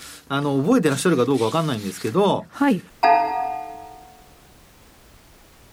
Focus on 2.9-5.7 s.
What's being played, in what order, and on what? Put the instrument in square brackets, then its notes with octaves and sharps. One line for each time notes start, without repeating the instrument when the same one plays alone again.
[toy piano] D#4 A4 F5 F#5 A5 A#5